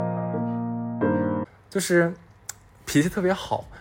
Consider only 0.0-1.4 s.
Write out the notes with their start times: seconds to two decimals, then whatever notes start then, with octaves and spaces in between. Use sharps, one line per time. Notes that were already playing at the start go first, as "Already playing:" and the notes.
Already playing: A#2 F3 A#3 D#5
0.17 D#5
0.34 A#2 A#3
1.01 G2 D#3 G3 A#3 C5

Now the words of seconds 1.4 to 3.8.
就是脾气特别好。